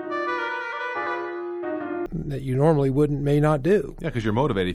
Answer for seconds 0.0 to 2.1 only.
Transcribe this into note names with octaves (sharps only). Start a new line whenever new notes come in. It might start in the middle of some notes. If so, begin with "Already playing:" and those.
Already playing: D#4 F4 F#4
D5
B4
A#4
B4
A#4
D5
B4
F4 G#4 D5
B4
D#4 F#4
D4 F4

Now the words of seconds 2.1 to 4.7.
that you normally wouldn't may not do. Yeah, because you're motivated.